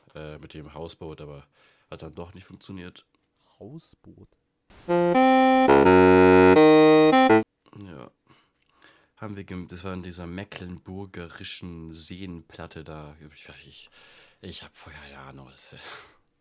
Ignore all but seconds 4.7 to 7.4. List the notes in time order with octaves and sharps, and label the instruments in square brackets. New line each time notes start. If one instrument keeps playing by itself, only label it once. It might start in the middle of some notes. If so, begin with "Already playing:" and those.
[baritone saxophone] F3
C4
C#2
F#2
D#3
C4
A2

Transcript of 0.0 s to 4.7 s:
äh, mit dem Hausboot, aber hat dann doch nicht funktioniert. Hausboot.